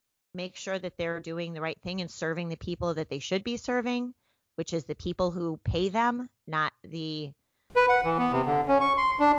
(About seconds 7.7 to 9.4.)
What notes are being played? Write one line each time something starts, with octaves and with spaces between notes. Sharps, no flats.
B4
F#5
E3
B3
C3
D3
C#4
C#6
C6
D4